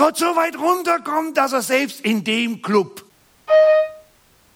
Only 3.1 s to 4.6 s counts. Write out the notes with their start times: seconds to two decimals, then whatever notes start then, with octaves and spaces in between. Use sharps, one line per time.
3.49 D#5